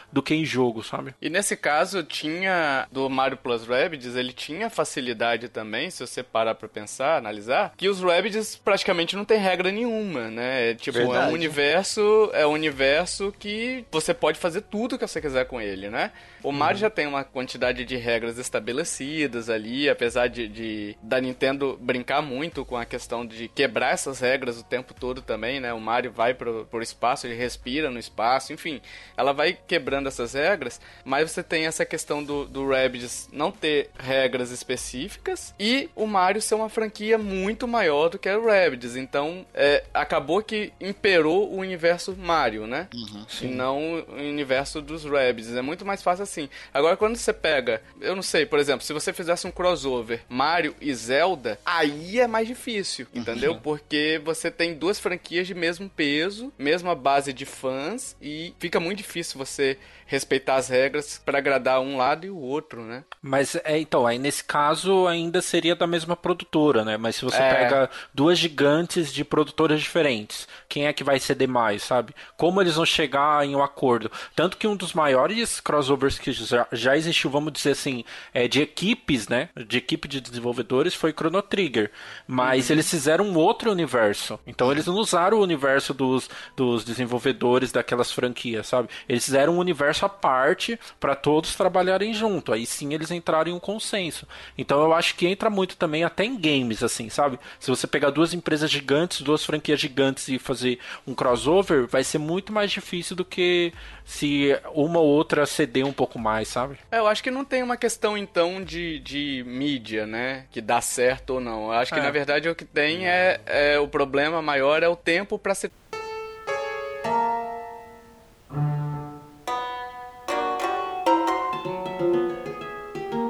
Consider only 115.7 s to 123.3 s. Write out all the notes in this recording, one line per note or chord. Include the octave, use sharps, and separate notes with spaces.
A4
G#4 A4 C#5
A#3 E5 A5 A#5
D3
B3
A#3 D4 F#4
D3 G3 F#4
E4 C5 F5 A#5
F#4 C6
A5
F#3
E5
F3
B3
C#5
G#4
E5
G4
A#3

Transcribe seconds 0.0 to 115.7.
do que em jogo, sabe? E nesse caso tinha do Mario Plus Rabbids, ele tinha facilidade também, se você parar pra pensar, analisar, que os Rabbids praticamente não tem regra nenhuma, né? É, tipo, Verdade. é um universo, é um universo que você pode fazer tudo que você quiser com ele, né? O Mario uhum. já tem uma quantidade de regras estabelecidas ali, apesar de, de da Nintendo brincar muito com a questão de quebrar essas regras o tempo todo também, né? O Mario vai pro, pro espaço, ele respira no espaço, enfim, ela vai quebrando essas regras, mas você tem essa questão do, do Rabbids não ter regras específicas e o Mario ser uma franquia muito maior do que o Rabbids. Então, é, acabou que imperou o universo Mario, né? Uhum, e não o universo dos Rabbids. É muito mais fácil assim. Agora, quando você pega, eu não sei, por exemplo, se você fizesse um crossover Mario e Zelda, aí é mais difícil, entendeu? Uhum. Porque você tem duas franquias de mesmo peso, mesma base de fãs e fica muito difícil você respeitar as regras para agradar um lado e o outro, né? Mas é então, aí nesse caso ainda seria da mesma produtora, né? Mas se você é. pega duas gigantes de produtoras diferentes, quem é que vai ceder mais, sabe? Como eles vão chegar em um acordo? Tanto que um dos maiores crossovers que já, já existiu, vamos dizer assim, é, de equipes, né? De equipe de desenvolvedores foi Chrono Trigger. Mas uhum. eles fizeram um outro universo. Então eles não usaram o universo dos, dos desenvolvedores daquelas franquias, sabe? Eles fizeram um universo à parte para todos trabalharem junto. Aí sim eles entraram em um consenso. Então eu acho que entra muito também até em games, assim, sabe? Se você pegar duas empresas gigantes, duas franquias gigantes e fazer um crossover, vai ser muito mais difícil do que se uma ou outra ceder um pouco mais, sabe? É, eu acho que não tem uma questão então de, de mídia, né? Que dá certo ou não. Eu acho que é. na verdade o que tem é, é o problema maior é o tempo para se